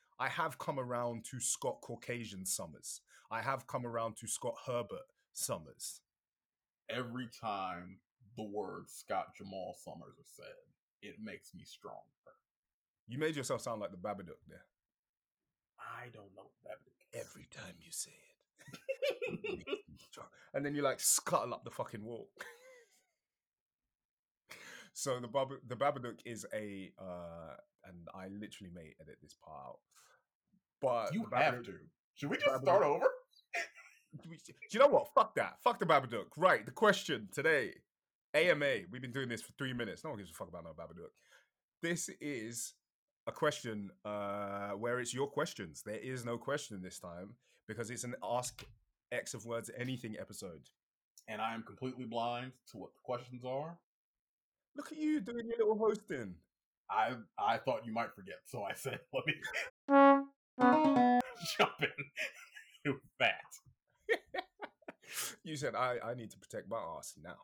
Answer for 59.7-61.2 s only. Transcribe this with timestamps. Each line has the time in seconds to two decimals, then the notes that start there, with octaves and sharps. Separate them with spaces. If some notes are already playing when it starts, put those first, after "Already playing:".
59.91 C#4
60.60 B3 C#4
60.72 D#4
60.84 C#4
60.96 B3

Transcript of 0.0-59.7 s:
I have come around to Scott Caucasian Summers. I have come around to Scott Herbert Summers. Every time the word Scott Jamal Summers are said, it makes me stronger. You made yourself sound like the Babadook there. I don't know that. Every time you say it. and then you like scuttle up the fucking wall. so the Bab- the Babadook is a uh and I literally may edit this part out. But you have Babadook- to. Should we just Babadook- start over? Do we- you know what? Fuck that. Fuck the Babadook. Right. The question today. AMA. We've been doing this for three minutes. No one gives a fuck about no Babadook. This is a question uh, where it's your questions. There is no question this time because it's an Ask X of Words Anything episode. And I am completely blind to what the questions are. Look at you doing your little hosting. I I thought you might forget, so I said, let me